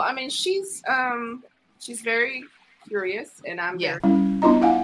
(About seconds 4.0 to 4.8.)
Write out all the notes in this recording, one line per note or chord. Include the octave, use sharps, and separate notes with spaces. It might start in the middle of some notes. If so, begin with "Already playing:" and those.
G3 C#4 E4
B3 D4 E4 F4 D#5 A#5
E4 F5 F#5 G#5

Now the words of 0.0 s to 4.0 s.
I mean, she's um she's very curious, and I'm Yeah.